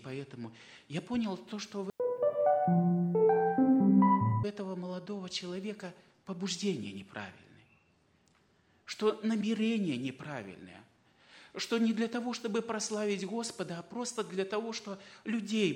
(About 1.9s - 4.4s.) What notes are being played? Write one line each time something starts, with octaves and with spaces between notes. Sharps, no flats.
B4
D5
F#5
F3
A4
G5
C4
G3
B5
A2